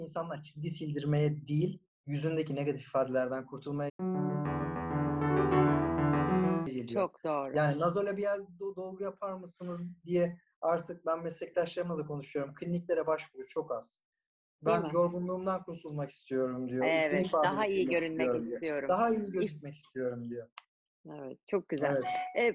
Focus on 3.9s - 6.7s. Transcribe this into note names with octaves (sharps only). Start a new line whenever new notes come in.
F#3
D3
D3
E2
E2
E2
D3
E2
D3 A4
F#4
E2 G4
D3 F#4
E2 E4
E2
D3
E2
F#3
E3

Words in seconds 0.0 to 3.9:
insanlar çizgi sildirmeye değil yüzündeki negatif ifadelerden kurtulmaya